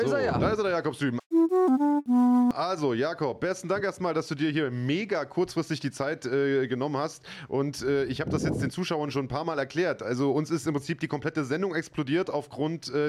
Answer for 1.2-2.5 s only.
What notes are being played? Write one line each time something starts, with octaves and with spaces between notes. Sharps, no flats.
E4
F#4
C4
D4
B3